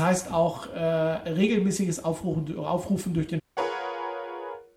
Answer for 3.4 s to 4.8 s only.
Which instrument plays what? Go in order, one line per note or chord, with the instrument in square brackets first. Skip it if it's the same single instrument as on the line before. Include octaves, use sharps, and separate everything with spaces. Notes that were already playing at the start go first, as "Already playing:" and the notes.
[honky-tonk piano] F4 G#4 A#4 B4 C#5 F#5